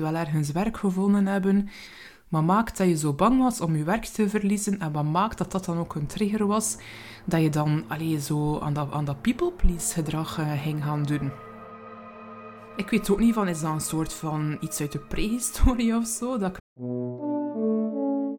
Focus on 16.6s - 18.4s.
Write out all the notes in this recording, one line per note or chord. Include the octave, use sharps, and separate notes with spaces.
B2
D4
A3
C#4